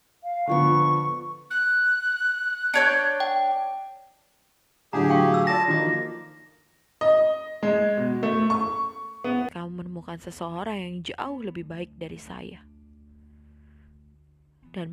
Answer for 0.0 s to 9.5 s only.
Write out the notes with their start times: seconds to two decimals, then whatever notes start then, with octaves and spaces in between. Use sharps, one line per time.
0.24 F5
0.47 D3 F3 B3 C#6
1.50 F#6
2.74 D4 C#5 G6 C#7
3.20 G5
4.93 A2 D3 F#3 D4 G4 G#4 F#5 A#5
5.09 F5 G5 C#6
5.32 D#6 E6
5.47 F4 A4 D5 A5 A#6
5.68 D#3 F3 A#3 D#4 F#4 D6
7.01 D#5
7.63 G#3
7.97 B2
8.23 A3
8.50 C#6
9.24 B3